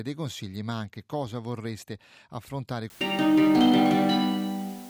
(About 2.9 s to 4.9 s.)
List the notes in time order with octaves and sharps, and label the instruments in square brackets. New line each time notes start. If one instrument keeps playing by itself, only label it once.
[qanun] G3 A#5
D#4
G3
B3
C6
G3
C#6
G3
B3 B5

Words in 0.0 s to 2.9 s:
e dei consigli, ma anche cosa vorreste affrontare